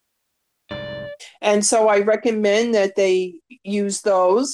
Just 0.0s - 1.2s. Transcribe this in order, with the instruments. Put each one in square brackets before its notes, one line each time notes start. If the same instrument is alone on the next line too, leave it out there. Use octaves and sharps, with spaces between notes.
[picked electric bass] F1 C2 G#2 [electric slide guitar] D5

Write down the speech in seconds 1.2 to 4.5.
and so I recommend that they use those.